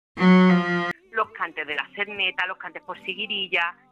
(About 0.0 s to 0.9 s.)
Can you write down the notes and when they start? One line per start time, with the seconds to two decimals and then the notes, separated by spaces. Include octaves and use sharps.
0.18 F#3
0.50 F3